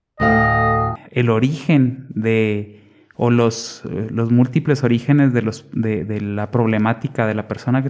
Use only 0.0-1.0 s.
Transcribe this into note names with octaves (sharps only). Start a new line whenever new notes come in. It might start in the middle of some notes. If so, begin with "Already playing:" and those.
D2 A2 D#5 F5